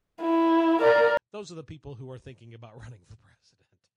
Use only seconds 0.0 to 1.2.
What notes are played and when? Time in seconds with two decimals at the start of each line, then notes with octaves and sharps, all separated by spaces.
0.22 E4
0.81 A#4 D5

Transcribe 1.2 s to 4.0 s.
those are the people who are thinking about running for president.